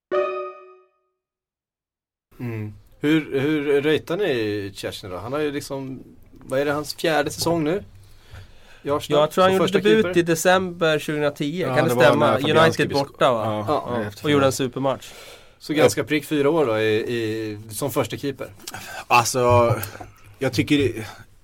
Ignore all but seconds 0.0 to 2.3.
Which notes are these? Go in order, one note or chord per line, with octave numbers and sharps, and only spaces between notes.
F#4 D5 D#5 D#6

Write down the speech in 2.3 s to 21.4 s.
Mm. Hur, hur ratear ni Chesney då? Han har ju liksom, vad är det, hans fjärde säsong nu? Jag tror han gjorde debut keeper. i december 2010, ja, kan det, det stämma? United borta va? Ja, ja, ja. Och gjorde en supermatch. Så ganska prick fyra år då i, i, som första keeper. Alltså, jag tycker